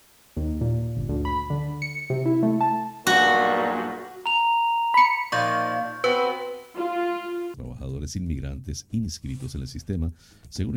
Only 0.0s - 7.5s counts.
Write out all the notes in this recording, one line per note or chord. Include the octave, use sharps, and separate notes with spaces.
D#2
A#2
G1
D2
B5
D3
C#7
C3
E4
A3
A5
B1 G2 A#2 F#4
A#5 F7
B5 C#7
A#2 D#3 F3 C#6 G6
B3 C4 F#4 B4
F4